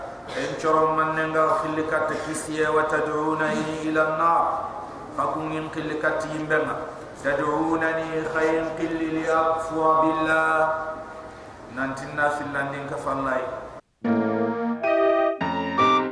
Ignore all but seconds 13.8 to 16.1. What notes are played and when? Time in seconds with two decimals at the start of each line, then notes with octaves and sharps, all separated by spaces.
14.04 A1 A2 A#3 A#4
14.83 E4 G4 D#5 E5 D#7
15.41 F2 A3 C#4 A#5
15.78 B1 C4 G4 D6